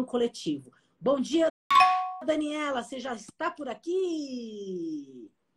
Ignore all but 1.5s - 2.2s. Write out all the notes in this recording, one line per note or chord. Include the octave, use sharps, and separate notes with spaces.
F#5 C6 C#6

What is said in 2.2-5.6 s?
Daniela. Você já está por aqui?